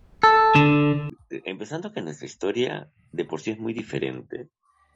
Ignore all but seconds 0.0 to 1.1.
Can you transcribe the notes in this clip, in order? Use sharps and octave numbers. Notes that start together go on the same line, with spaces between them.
A4
D3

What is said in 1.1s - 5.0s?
de- empezando que nuestra historia de por sí es muy diferente.